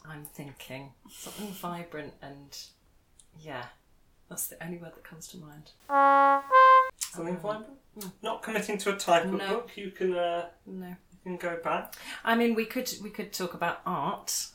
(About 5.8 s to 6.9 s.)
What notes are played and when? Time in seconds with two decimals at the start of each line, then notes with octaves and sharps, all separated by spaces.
5.92 C#4
6.52 C5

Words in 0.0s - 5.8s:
I'm thinking something vibrant and yeah, that's the only word that comes to mind.